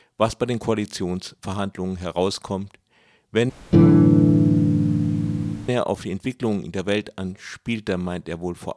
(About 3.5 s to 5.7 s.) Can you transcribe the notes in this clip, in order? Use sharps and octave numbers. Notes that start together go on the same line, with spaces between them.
F#2 A2 D3 E3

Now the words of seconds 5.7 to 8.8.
er auf die Entwicklung in der Welt anspielt, dann meint er wohl vor